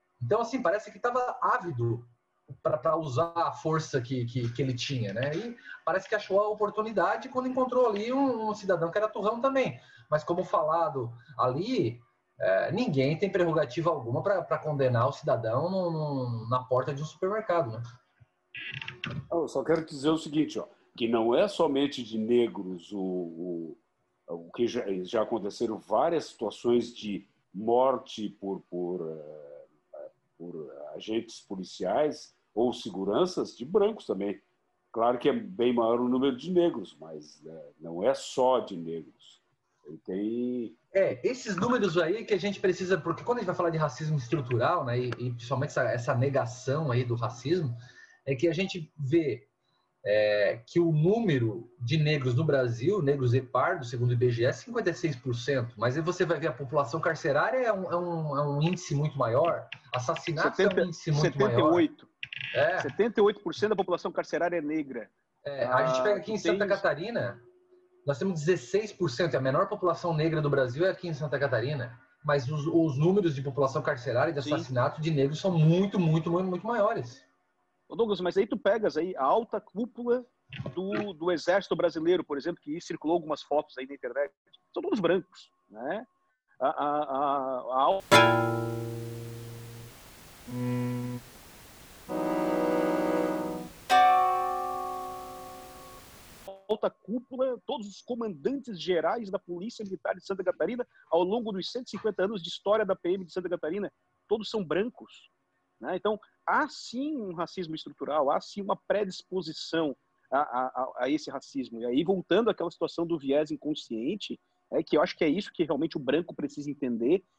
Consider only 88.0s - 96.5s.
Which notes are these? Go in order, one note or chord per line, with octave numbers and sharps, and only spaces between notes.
A#2 E4 A4 F5 G5 G#5
B2
E3 F#3 G3 B3 D#4
C4 F#4 D5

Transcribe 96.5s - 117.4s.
alta cúpula, todos os comandantes gerais da Polícia Militar de Santa Catarina, ao longo dos 150 anos de história da PM de Santa Catarina, todos são brancos. Né? Então, há sim um racismo estrutural, há sim uma predisposição a, a, a, esse racismo. E aí, voltando àquela situação do viés inconsciente, é que eu acho que é isso que realmente o branco precisa entender,